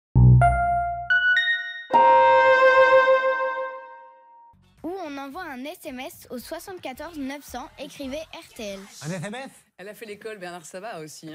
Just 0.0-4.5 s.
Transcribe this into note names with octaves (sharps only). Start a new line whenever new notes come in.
B1
F5
F#6
A#6
C5 A#5